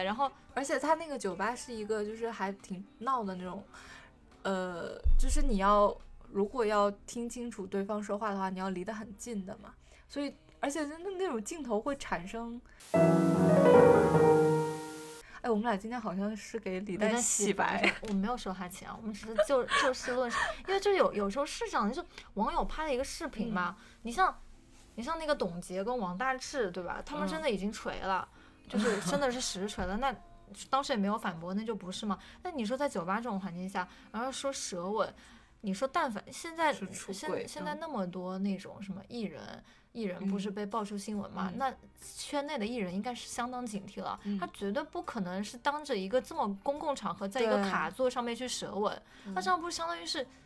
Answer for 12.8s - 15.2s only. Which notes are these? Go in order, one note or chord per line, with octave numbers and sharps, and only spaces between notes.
F#2 E3 E5
F#2 E3
D#5
C#5
B4
D#2 D#3 A#4
G#4
D#3 A#4